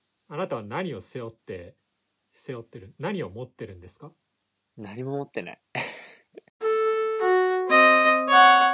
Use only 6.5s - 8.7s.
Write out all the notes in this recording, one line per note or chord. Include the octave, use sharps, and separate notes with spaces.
A4
F#4
C4 D#5
C#5 F#5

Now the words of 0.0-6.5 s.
あなたは何を背負って、背負ってる、何を持ってるんですか？何も持ってない。